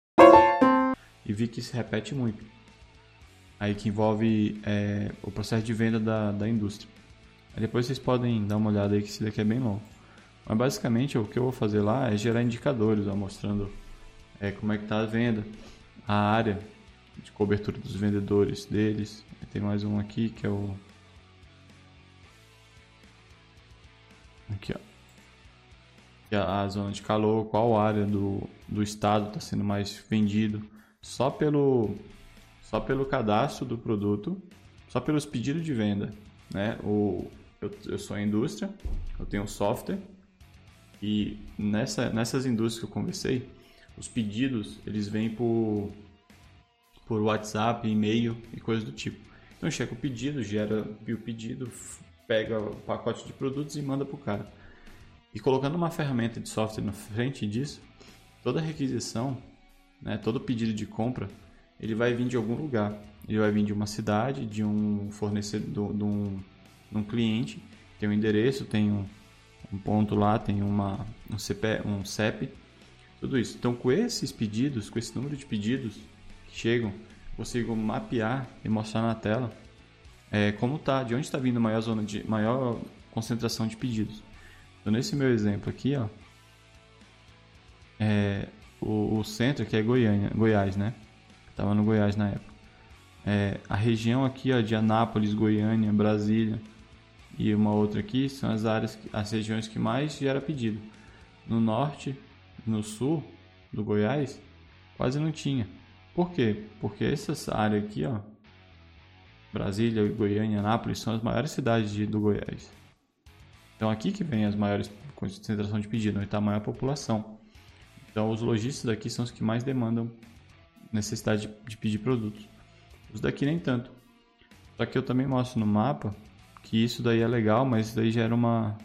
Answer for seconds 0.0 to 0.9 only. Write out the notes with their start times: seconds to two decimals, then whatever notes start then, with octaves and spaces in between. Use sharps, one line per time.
0.18 E4 F4 C5 C#5
0.33 A5
0.61 C4